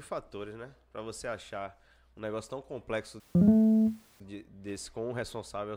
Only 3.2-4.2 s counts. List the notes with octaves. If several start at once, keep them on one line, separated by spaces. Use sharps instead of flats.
F3
G#3
A3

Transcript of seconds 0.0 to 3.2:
fatores, né? Pra você achar um negócio tão complexo